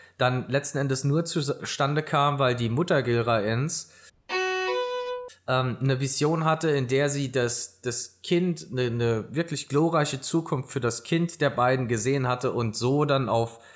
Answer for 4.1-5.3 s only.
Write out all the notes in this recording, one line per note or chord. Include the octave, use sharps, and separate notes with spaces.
F#4
B4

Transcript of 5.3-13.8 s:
ähm, eine Vision hatte, in der sie das, das Kind, eine, eine wirklich glorreiche Zukunft für das Kind der beiden gesehen hatte und so dann auf